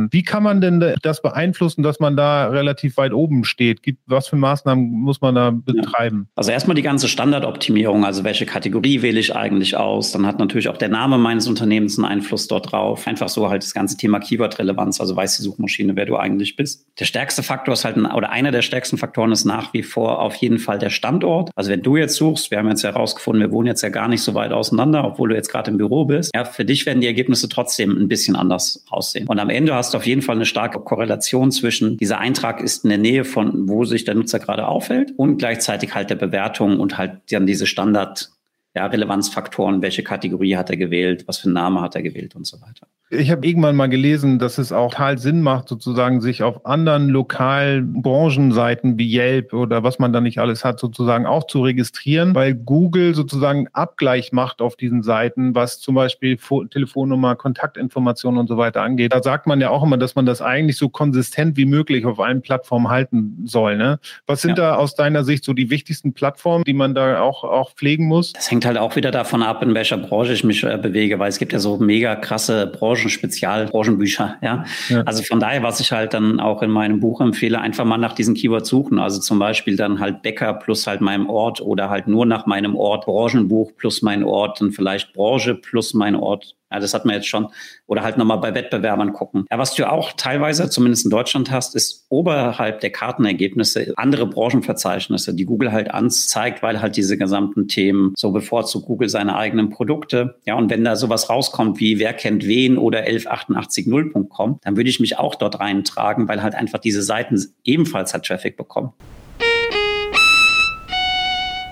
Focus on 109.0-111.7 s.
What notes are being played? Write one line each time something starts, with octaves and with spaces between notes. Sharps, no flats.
A#4
G#4
E6
F#5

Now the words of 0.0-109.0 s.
Wie kann man denn das beeinflussen, dass man da relativ weit oben steht? Was für Maßnahmen muss man da betreiben? Ja. Also erstmal die ganze Standardoptimierung, also welche Kategorie wähle ich eigentlich aus? Dann hat natürlich auch der Name meines Unternehmens einen Einfluss dort drauf. Einfach so halt das ganze Thema Keyword-Relevanz, also weiß die Suchmaschine, wer du eigentlich bist. Der stärkste Faktor ist halt, oder einer der stärksten Faktoren ist nach wie vor auf jeden Fall der Standort. Also wenn du jetzt suchst, wir haben jetzt herausgefunden, wir wohnen jetzt ja gar nicht so weit auseinander, obwohl du jetzt gerade im Büro bist. Ja, für dich werden die Ergebnisse trotzdem ein bisschen anders aussehen. Und am Ende hast du auf jeden Fall eine starke Korrelation zwischen dieser Eintrag ist in der Nähe von, wo sich der Nutzer gerade aufhält und gleichzeitig halt der Bewertung und halt dann diese Standard ja, Relevanzfaktoren, welche Kategorie hat er gewählt, was für einen Namen hat er gewählt und so weiter. Ich habe irgendwann mal gelesen, dass es auch total Sinn macht, sozusagen sich auf anderen lokalen Branchenseiten wie Yelp oder was man da nicht alles hat, sozusagen auch zu registrieren, weil Google sozusagen Abgleich macht auf diesen Seiten, was zum Beispiel Telefonnummer, Kontaktinformationen und so weiter angeht. Da sagt man ja auch immer, dass man das eigentlich so konsistent wie möglich auf allen Plattformen halten soll. Ne? Was sind ja. da aus deiner Sicht so die wichtigsten Plattformen, die man da auch, auch pflegen muss? Das hängt halt auch wieder davon ab, in welcher Branche ich mich äh, bewege, weil es gibt ja so mega krasse Branchen, Branchen, Branchenbücher. Ja? ja? Also von daher, was ich halt dann auch in meinem Buch empfehle, einfach mal nach diesen Keywords suchen. Also zum Beispiel dann halt Bäcker plus halt meinem Ort oder halt nur nach meinem Ort, Branchenbuch plus mein Ort und vielleicht Branche plus mein Ort ja, das hat man jetzt schon. Oder halt nochmal bei Wettbewerbern gucken. Ja, was du auch teilweise, zumindest in Deutschland hast, ist oberhalb der Kartenergebnisse andere Branchenverzeichnisse, die Google halt anzeigt, weil halt diese gesamten Themen so bevorzugt Google seine eigenen Produkte. Ja, und wenn da sowas rauskommt wie wer kennt wen oder 11880.com, dann würde ich mich auch dort reintragen, weil halt einfach diese Seiten ebenfalls halt Traffic bekommen.